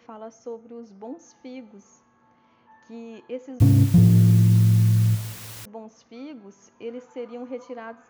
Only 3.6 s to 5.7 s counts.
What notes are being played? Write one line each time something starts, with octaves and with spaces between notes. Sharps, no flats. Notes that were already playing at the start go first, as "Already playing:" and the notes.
G#2 C3 C#4
A2 F3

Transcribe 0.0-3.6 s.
fala sobre os bons figos que esses